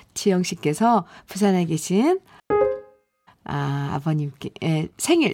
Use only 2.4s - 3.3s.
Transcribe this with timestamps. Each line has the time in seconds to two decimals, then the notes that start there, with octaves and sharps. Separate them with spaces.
2.50 G#4
2.61 C5